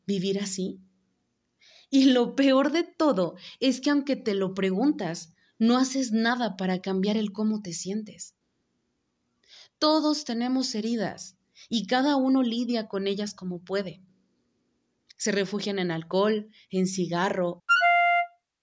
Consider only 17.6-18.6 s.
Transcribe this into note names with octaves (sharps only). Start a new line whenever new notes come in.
F6
F#6
F5